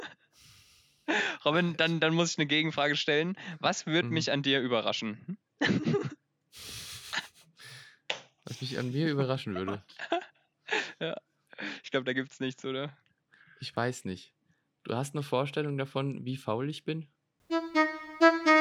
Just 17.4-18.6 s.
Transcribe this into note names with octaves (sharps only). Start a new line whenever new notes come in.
E4
D#4
E4
D#4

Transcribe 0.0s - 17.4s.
Robin, dann, dann muss ich eine Gegenfrage stellen. Was würde Mhm. mich an dir überraschen? Was mich an mir überraschen würde. Ich glaube, da gibt es nichts, oder? Ich weiß nicht. Du hast eine Vorstellung davon, wie faul ich bin?